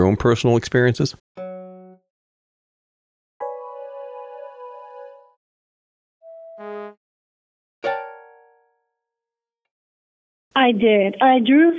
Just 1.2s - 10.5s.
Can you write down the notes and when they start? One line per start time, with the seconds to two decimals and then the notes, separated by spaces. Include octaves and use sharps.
1.37 F#3
3.40 B4 C#5 D5 G#5 B5
6.23 E5
6.59 G#3 G#4
7.84 A#4 C#5 D5 F#5 G5 A5